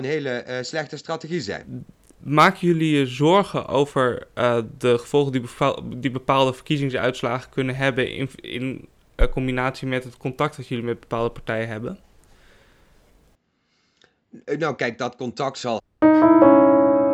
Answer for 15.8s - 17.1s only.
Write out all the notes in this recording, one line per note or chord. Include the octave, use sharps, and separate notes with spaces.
D#4
E4
C#4